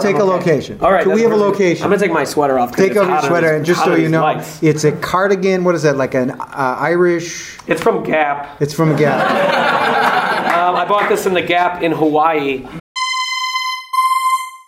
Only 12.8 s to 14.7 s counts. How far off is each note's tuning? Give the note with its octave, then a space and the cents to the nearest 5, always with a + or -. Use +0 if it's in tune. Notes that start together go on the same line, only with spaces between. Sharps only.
C6 -30
C6 -10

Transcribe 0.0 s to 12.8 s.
take I'm a okay. location. All right. Can we have a location? I'm gonna take my sweater off. Take off your sweater, and just so you know, lights. it's a cardigan. What is that? Like an uh, Irish? it's from Gap. It's from Gap. Um, I bought this in the Gap in Hawaii